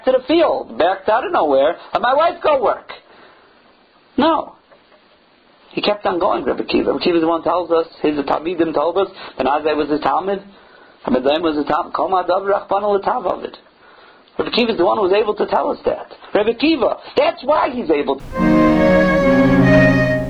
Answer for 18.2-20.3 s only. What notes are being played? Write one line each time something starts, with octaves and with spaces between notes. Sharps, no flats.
D#3 F#3 A#3 D#4 C5
C#5
C3 F#3 C#4
D#5